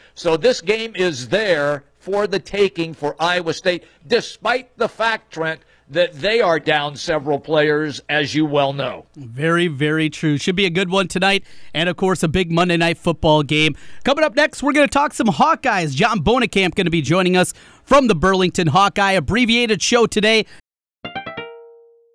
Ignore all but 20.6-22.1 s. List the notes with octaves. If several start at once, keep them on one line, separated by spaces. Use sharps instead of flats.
F5
G5
E5
A#4